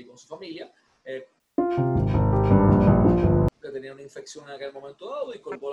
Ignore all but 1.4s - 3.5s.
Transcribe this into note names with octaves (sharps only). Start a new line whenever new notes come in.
F4
C3
G#1
G#1
G4
G2
A#1
A#1
F3
G1